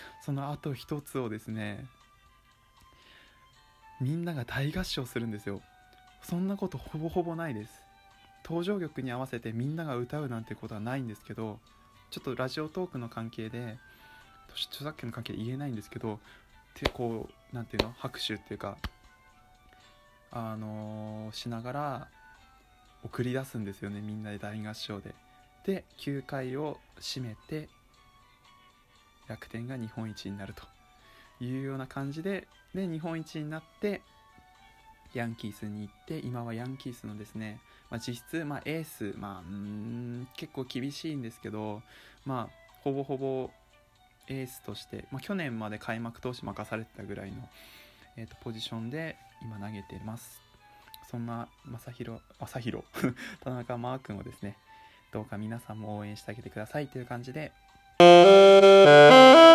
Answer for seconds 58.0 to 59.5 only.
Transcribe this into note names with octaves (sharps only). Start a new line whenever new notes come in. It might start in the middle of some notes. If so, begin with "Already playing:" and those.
Already playing: F3
G3
G3
D3
C4
E4